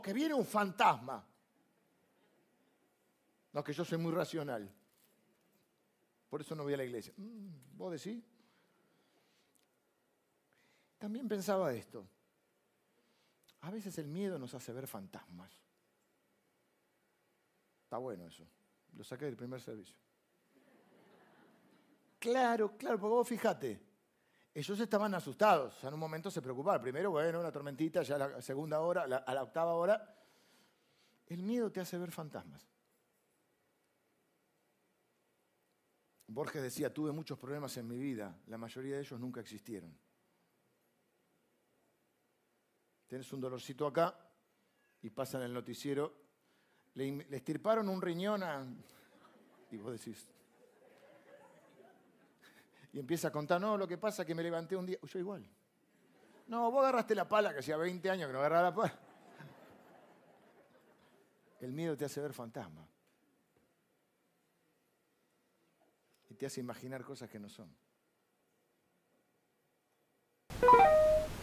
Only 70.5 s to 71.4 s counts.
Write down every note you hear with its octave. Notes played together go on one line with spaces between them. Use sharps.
B4
B5
A#4
G5
D#5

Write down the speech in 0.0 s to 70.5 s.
que viene un fantasma? No, que yo soy muy racional. Por eso no voy a la iglesia. Mm, ¿Vos decís? También pensaba esto. A veces el miedo nos hace ver fantasmas. Está bueno eso. Lo saqué del primer servicio. Claro, claro, porque vos fíjate, ellos estaban asustados, o sea, en un momento se preocupaban. Primero, bueno, una tormentita, ya a la segunda hora, a la octava hora. El miedo te hace ver fantasmas. Borges decía, tuve muchos problemas en mi vida, la mayoría de ellos nunca existieron. Tienes un dolorcito acá y pasan el noticiero le, estirparon un riñón a... Y vos decís... Y empieza a contar, no, lo que pasa es que me levanté un día... Yo igual. No, vos agarraste la pala, que hacía 20 años que no agarraba la pala. El miedo te hace ver fantasma. Y te hace imaginar cosas que no son.